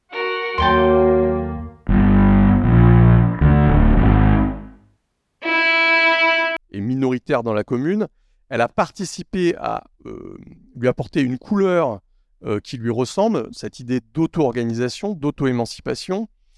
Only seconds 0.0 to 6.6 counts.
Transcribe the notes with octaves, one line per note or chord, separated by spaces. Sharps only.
F#4 A#4 F#5
D#2 F#3 A#3 A4 G5 C6
G1
A#1
D2
D1
G#1
E4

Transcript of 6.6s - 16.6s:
est minoritaire dans la commune, elle a participé à euh, lui apporter une couleur euh, qui lui ressemble, cette idée d'auto-organisation, d'auto-émancipation.